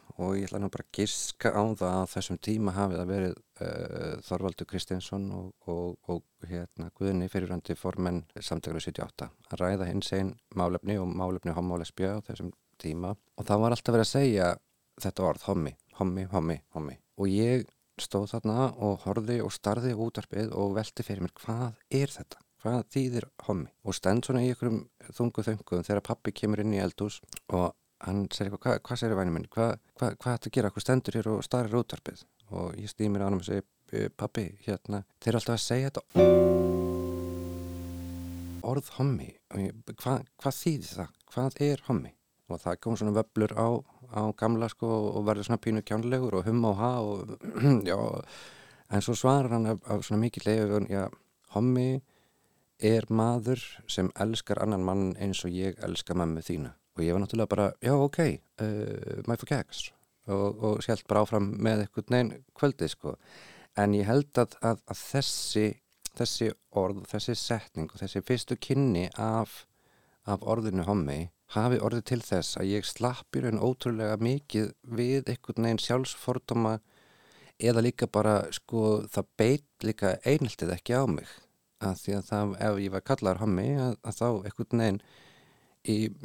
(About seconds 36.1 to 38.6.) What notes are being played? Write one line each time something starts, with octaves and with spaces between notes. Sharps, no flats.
F2 F3 C4 D4 F#4 D5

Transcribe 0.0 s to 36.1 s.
og ég ætla nú bara að giska á það að þessum tíma hafið að verið uh, Þorvaldur Kristinsson og, og, og hérna Guðni fyrirrandi formenn samtæklu 78 að ræða hins einn málefni og málefni homólesbjö á þessum tíma. Og það var alltaf verið að segja þetta orð, hommi, hommi, hommi, hommi og ég stóð þarna og horfi og starði útarpið og velti fyrir mér hvað er þetta? Hvað þýðir hommi? Og stend svona í einhverjum þungu þöngum þegar pappi kemur inn í eldús og hann segir eitthvað, hvað, hvað segir væni minn? Hvað, hvað, hvað ætti að gera? Hvað stendur hér og starrir útarpið? Og ég stýmir á hann og segir pappi, hérna, þeir eru alltaf að segja þetta